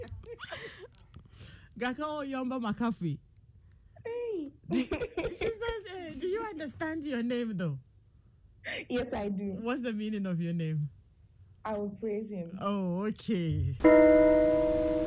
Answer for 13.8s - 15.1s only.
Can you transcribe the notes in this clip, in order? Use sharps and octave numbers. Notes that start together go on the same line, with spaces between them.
D#4 E4 B4 D#5 C7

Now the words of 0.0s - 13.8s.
Gaka o Yomba Makafui. Hey. She says, eh, do you understand your name though? Yes, I do. What's the meaning of your name? I will praise him. Oh, okay.